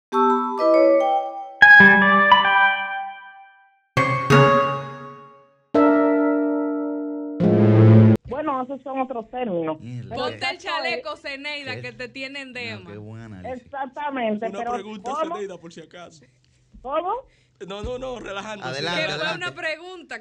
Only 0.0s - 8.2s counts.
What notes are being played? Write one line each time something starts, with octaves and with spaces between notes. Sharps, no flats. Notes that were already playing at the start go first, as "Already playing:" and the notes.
B3 G4 A5 C#6 E6
B5
E4 B4 D#5 D6
C#5
G5
G#5
G3
D5
B5
G5
C3 C#4 C5 C#6
C#3 A#3 B3 G#4 C#5
D4 A#4 E5
A2 F3 G#3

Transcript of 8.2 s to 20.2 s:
bueno, esos son otros términos. Ponte el chaleco, Ceneida, que te tienen dema. Exactamente. Una pregunta, Ceneida, por si acaso. ¿Cómo? No, no, no, relajando. Adelante, que fue una pregunta,